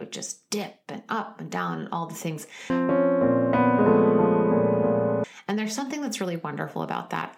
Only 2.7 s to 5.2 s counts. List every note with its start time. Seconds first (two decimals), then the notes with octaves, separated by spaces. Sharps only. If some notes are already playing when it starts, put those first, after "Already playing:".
Already playing: F3 C4
2.89 F3 C#4
3.21 A#2 C4
3.53 A#2 B3
3.79 G#3
3.86 F3 A3
4.19 F3
4.51 A#2
4.83 A#2